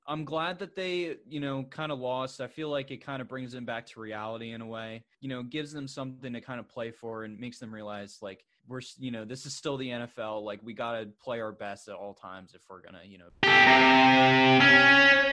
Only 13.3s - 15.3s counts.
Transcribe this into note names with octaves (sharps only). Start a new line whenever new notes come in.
G4 A4
C3
C#4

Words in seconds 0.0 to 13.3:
I'm glad that they, you know, kind of lost. I feel like it kind of brings them back to reality in a way. You know, gives them something to kind of play for and makes them realize like we're, you know, this is still the NFL. Like we got to play our best at all times if we're gonna, you know,